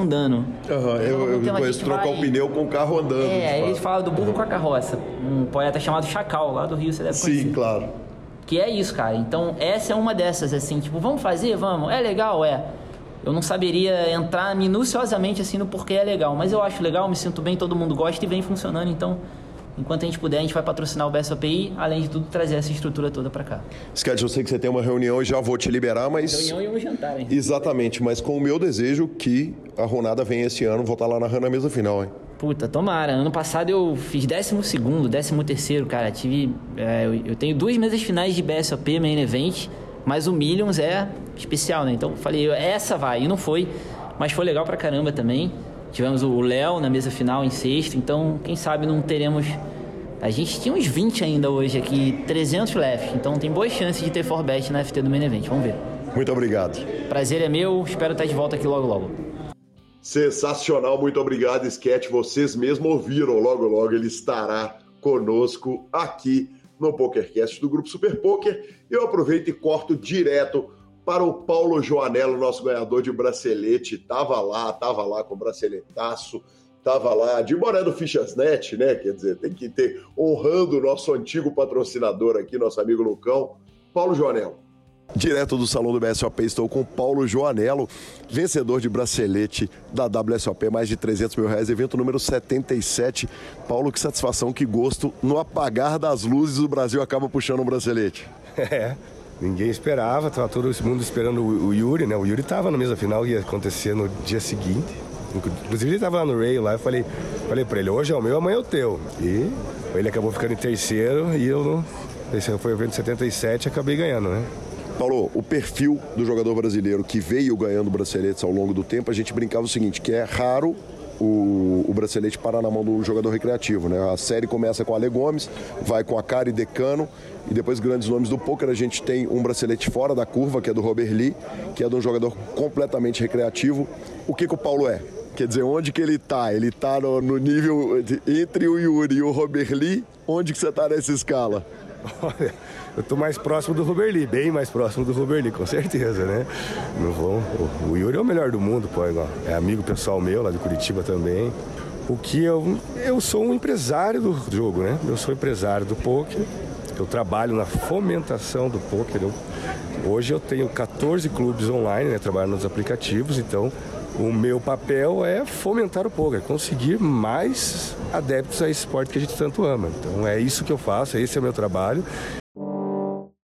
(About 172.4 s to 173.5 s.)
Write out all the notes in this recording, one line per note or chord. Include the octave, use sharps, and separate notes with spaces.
D#2 D3 G3